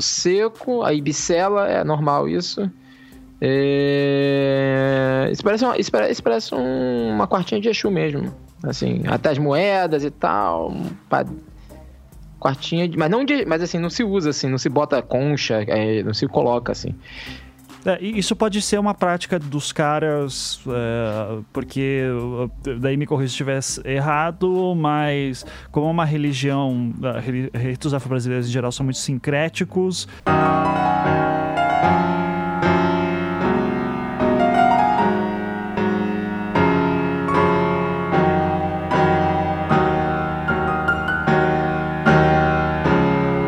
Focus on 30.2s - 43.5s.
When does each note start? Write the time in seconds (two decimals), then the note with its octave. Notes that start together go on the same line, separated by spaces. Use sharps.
30.27 F#2 D#3 F#3 D#6
30.41 D#6
30.45 C#6
30.65 B5
30.76 F#5
30.85 G#5
31.04 F#2 D#3 F#3
31.57 F5
31.70 F#5
31.83 F#2 F3 G#5
32.62 F#2 F3
33.41 C#2 B2 F#3
34.19 C#2 B2 F#3 D#5
34.40 F5
34.54 F#5
34.58 F5
34.71 A#5
34.78 G#5
34.98 G#2 F#3 A#5
35.77 G#2 F#3
36.55 F#2 C#3 F3 A#5
37.28 C#6
37.34 F#2 C#3 F3 B5
38.12 F2 D#3 F#3
38.91 F2 D#3 F#3 B5
39.70 D#2 D#3 F#3 D#6
40.48 D#2 D#3 F#3 F6
40.68 D#6
40.88 F6
41.08 F#6
41.27 D#2 D#3 F#3
42.06 D#2 D#3 F#3 F6
42.84 C#2 C#3 F3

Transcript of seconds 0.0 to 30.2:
Só. seco, a ibicela, é normal isso. É... Isso parece, uma, isso parece, isso parece um, uma quartinha de Exu mesmo. Assim, até as moedas e tal. Pra... Quartinha de. Mas não de, Mas assim, não se usa assim, não se bota concha, é, não se coloca assim. É, isso pode ser uma prática dos caras, é, porque daí me corrija se estiver errado, mas como uma religião, ritos afro-brasileiros em geral são muito sincréticos,